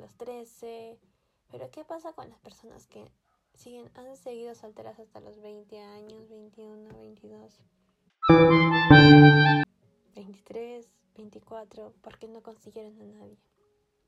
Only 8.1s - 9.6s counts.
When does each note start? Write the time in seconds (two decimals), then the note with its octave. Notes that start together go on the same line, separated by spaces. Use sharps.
8.23 E6
8.29 E3 D6
8.49 C6
8.70 A5
8.90 D3 G5
9.21 G5
9.46 A5